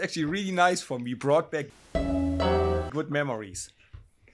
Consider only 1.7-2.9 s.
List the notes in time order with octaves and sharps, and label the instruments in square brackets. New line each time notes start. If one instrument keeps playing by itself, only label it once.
[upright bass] E2 [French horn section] C#4 [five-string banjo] E5
[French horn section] D#2 C5 [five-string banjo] F#3 E5 [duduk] G4